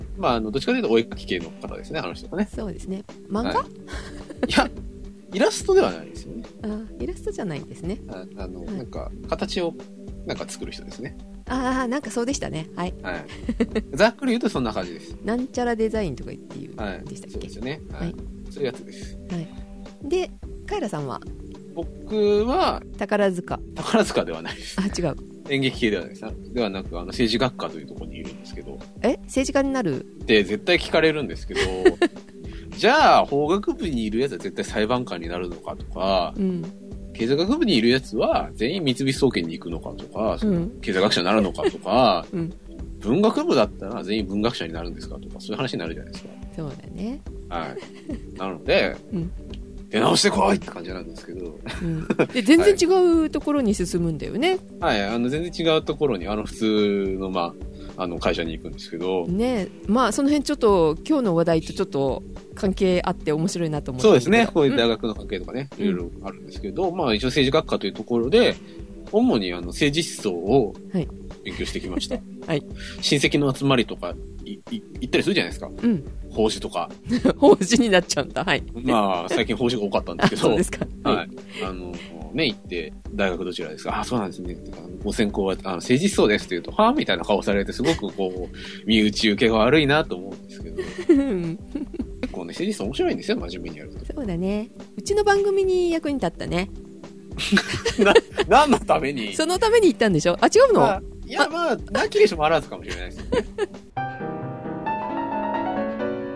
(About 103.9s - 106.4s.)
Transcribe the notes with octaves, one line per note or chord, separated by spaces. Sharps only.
C3 G5
E3 G3 A#3 D#4
C3
E3 G3 A#3 D#4
G#3 A5
B5
C#4 E4
A#5
G#3 A5
A#5
C#4 E4 A#5
F#5
A3 C#5
C#4 F#4 B4 D5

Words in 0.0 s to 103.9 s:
まあ、あの、どっちかというとお絵描き系の方ですね、あの人がね。そうですね。漫画、はいいや、イラストではないですよね。あーイラストじゃないんですね。ああの、はいなんか、形を、なんか作る人ですね。ああ、なんかそうでしたね。はい。はい。ざっくり言うとそんな感じです。なんちゃらデザインとか言っていう、はい。でしたっけ？そうですよね。はい。はいそういうやつです。で、カエラさんは？僕は、宝塚。宝塚ではないです。あ、違う。演劇系ではないではなく、あの、政治学科というところにいるんですけど、え？政治家になる？で、絶対聞かれるんですけど、じゃあ、法学部にいるやつは絶対裁判官になるのかとか、うん。経済学部にいるやつは全員三菱総研に行くのかとか、うん経済学者になるのかとか、 うん。文学部だったら全員文学者になるんですかとか、そういう話になるじゃないですか。そうだね。はい。なので、うん出直してこいって感じなんですけど、うん。で、全然違うところに進むんだよね。はい、あの、全然違うところに、あの、普通の、まあ、あの、会社に行くんですけど、ねまあ、その辺ちょっと、今日の話題とちょっと関係あって面白いなと思ってそうですね、こういううん大学の関係とかね、うんいろいろあるんですけど、まあ、一応政治学科というところで、主にあの、政治思想をはい勉強してきました。はい。親戚の集まりとか、い、い行ったりするじゃないですか。うん。法事とか。法事になっちゃうんだ。はい。まあ、最近法事が多かったんですあ、けど、そうですか。はい。あの、ね、行って、大学どちらですかあ、そうなんですね。ご専攻は、あの、政治思想ですって言うと、はぁ？みたいな顔されて、すごくこう、身内受けが悪いなと思うんですけど、う ん結構ね、政治思想面白いんですよ、真面目にやると。そうだね。うちの番組に役に立ったね。な、何のために？そのために行ったんでしょ？あ、違うの、まあ、いや、まあ、なきにしもあらずかもしれないですよね。